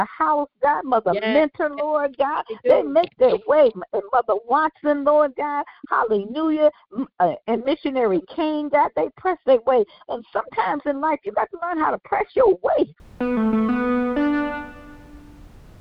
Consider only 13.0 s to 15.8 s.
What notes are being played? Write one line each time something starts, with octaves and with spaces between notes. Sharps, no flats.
B3
A3
A3
B3
D4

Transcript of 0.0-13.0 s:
House, God, Mother Yes. Mentor, Lord God, They they make their way. And Mother Watson, Lord God, hallelujah. Uh, And Missionary King, God, they press their way. And sometimes in life, you got to learn how to press your way.